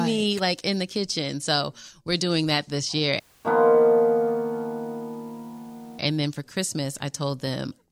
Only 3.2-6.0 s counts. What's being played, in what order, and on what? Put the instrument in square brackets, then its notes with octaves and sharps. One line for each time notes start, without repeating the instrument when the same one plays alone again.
[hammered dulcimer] D#3 F3 A#3 B3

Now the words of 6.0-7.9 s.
And then for Christmas, I told them,